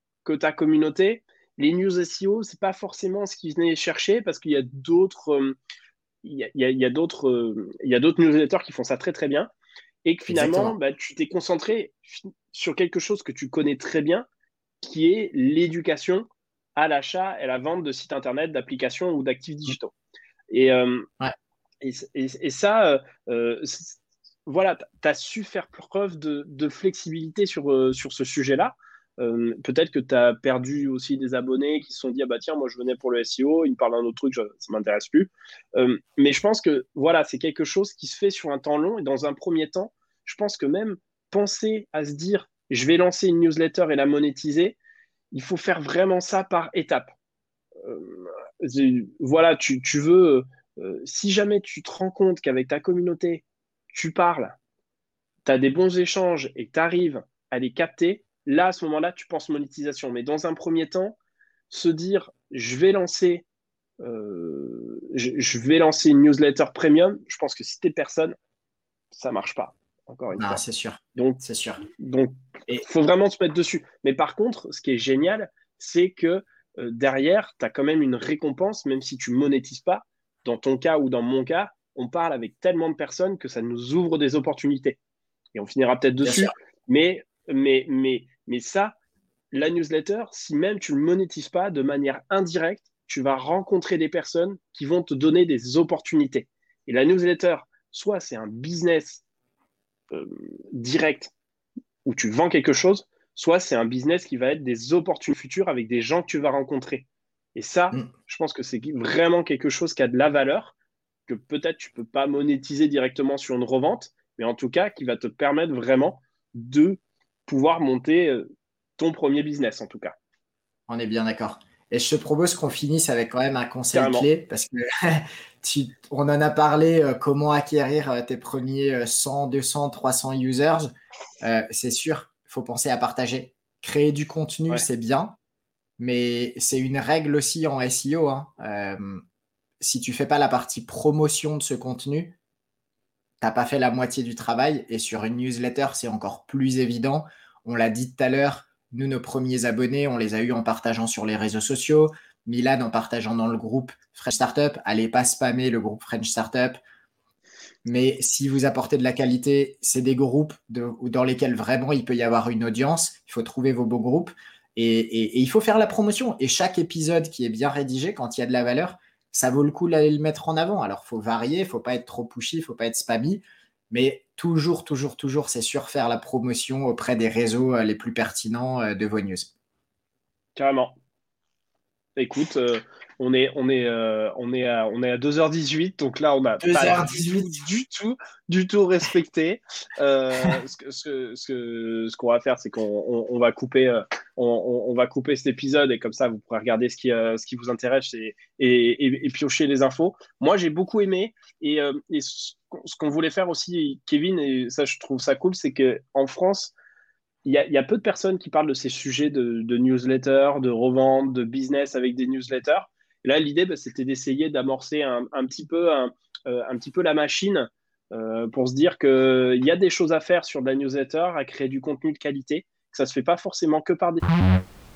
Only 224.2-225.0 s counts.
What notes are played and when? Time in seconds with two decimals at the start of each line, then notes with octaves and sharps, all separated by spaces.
224.22 F2
224.28 E3
224.34 F3
224.41 F#2